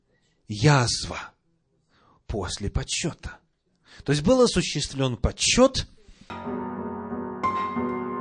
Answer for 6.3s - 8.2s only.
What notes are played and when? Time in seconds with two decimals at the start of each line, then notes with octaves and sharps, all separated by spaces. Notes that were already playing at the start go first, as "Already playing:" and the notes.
Already playing: F#1
6.45 E2 B2 G3
6.78 F#1
7.10 E2 B2 G3
7.43 F#1 C6
7.76 E2 B2 G3